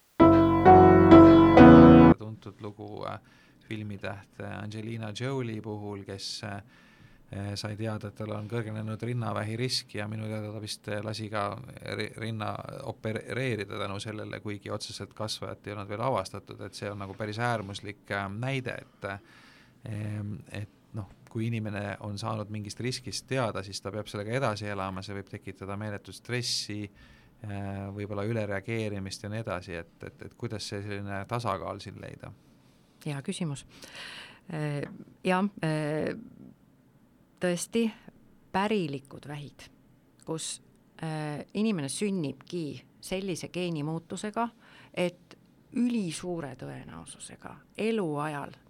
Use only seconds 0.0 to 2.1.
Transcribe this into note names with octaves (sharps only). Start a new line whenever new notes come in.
F#1 E4
F#2 E3 F#4
F#1 E4
E2 C#3 E3 B3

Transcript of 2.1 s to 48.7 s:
tuntud lugu äh, filmitäht Angelina Jolie puhul, kes äh, sai teada, et tal on kõrgenenud rinnavähi risk ja minu teada ta vist lasi ka rinna opereerida tänu sellele, kuigi otseselt kasvajat ei olnud veel avastatud, et see on nagu päris äärmuslik äh, näide, et ehm, et noh, kui inimene on saanud mingist riskist teada, siis ta peab sellega edasi elama, see võib tekitada meeletut stressi, äh, võib-olla ülereageerimist ja nii edasi, et, et, et kuidas see selline tasakaal siin leida? hea küsimus jah, tõesti, pärilikud vähid, kus inimene sünnibki sellise geenimuutusega, et ülisuure tõenäosusega eluajal